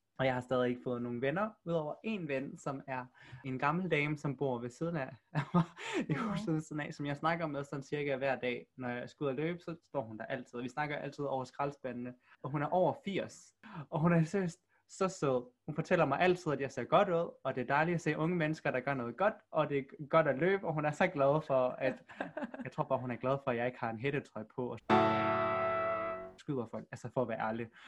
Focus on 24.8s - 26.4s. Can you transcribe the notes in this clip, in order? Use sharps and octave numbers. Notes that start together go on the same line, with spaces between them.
F#1 A2 F#4 E5 A5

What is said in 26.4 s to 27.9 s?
skyder folk, altså for at være ærlig.